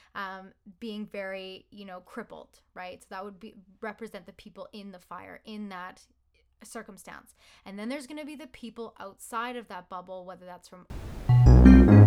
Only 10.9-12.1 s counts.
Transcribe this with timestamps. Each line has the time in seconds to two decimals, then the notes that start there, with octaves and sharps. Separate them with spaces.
11.29 B2
11.46 B1 G#5
11.65 G3 C4 F4
11.88 G#2 A#3 C#4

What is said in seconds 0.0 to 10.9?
um, being very, you know, crippled, right? So that would be represent the people in the fire in that circumstance. And then there's going to be the people outside of that bubble, whether that's from